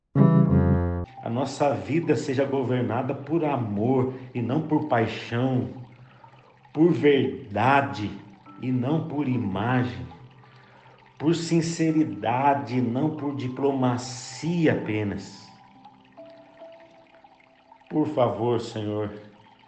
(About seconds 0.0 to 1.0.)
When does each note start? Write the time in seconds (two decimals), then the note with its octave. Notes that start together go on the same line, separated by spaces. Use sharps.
0.16 C#3 E3 G3
0.48 F2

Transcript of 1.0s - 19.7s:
a nossa vida seja governada por amor e não por paixão, por verdade e não por imagem, por sinceridade e não por diplomacia apenas. Por favor, Senhor,